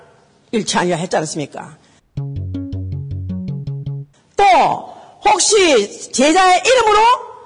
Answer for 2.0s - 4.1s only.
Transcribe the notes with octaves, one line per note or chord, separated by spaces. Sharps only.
C#3
F#2
C#4
F#2
C#3
F#2
F#3
C#3
C#3
C#3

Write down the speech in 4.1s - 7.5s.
또 혹시 제자의 이름으로